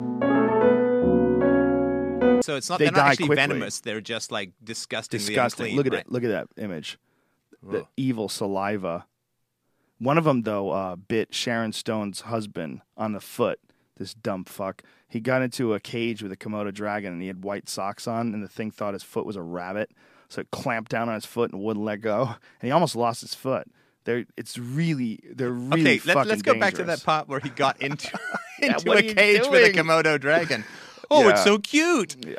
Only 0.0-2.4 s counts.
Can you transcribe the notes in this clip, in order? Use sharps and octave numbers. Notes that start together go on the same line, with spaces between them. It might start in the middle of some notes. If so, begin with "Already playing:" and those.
Already playing: B2 A3
C#4 C#5
G#4
A3 A4
A3 A4
B3 B4
D#2 C#3 F#3 B3
C#4 C#5
B3 B4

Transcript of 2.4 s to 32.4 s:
So it's not They they're not actually quickly. venomous. They're just like disgustingly disgusting. unclean, Look at right? it. Look at that image. The evil saliva. One of them though uh, bit Sharon Stone's husband on the foot. This dumb fuck. He got into a cage with a Komodo dragon and he had white socks on, and the thing thought his foot was a rabbit, so it clamped down on his foot and wouldn't let go, and he almost lost his foot. They're, it's really, they're really Okay, fucking let's, let's go back to that part where he got into into what a cage with a? Komodo dragon. Oh, it's so cute.